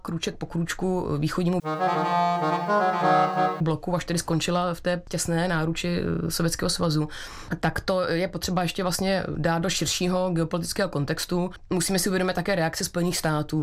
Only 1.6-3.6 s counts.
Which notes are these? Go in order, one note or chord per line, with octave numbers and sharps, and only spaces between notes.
D#3
F#3
F3
D#3
F3
D#3
F3
G#3
F#3
F3
D#3 F#3
D#3 F#3